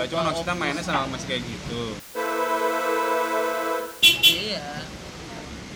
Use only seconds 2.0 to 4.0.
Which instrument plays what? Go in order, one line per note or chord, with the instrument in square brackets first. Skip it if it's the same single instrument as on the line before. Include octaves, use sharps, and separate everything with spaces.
[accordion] A#3 E4 A4 B4 C5 E5